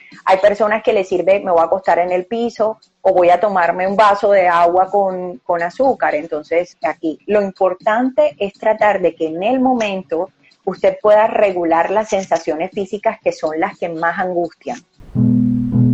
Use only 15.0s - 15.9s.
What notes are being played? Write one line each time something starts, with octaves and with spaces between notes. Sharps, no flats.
B2 G#3 B3
B2 G#3 B3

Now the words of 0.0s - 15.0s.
Hay personas que le sirve, me voy a acostar en el piso o voy a tomarme un vaso de agua con, con azúcar. Entonces, aquí lo importante es tratar de que en el momento usted pueda regular las sensaciones físicas que son las que más angustian